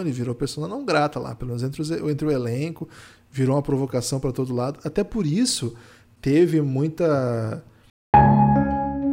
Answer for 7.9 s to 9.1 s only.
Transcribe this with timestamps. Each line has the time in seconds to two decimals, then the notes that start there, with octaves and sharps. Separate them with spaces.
8.14 C#2 G#5
8.56 C#4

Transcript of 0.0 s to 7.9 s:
Ele virou pessoa não grata lá, pelo menos entre, os, entre o elenco virou uma provocação para todo lado. Até por isso, teve muita.